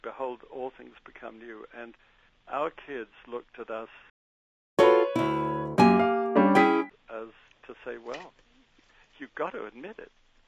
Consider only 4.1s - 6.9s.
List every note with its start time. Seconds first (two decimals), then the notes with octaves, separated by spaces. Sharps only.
4.79 F4 F#4 A4 B4 C#5
5.16 D2 E4
5.78 F#2 A#3 G4 G#5
5.99 F5
6.36 G3 C#4 D4
6.55 C#4 E4 G#4 G5 B6